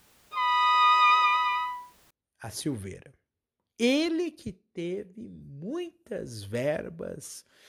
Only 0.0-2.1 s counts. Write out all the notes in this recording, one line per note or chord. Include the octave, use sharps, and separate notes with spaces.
B5 D#6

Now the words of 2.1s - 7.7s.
a Silveira. Ele que teve muitas verbas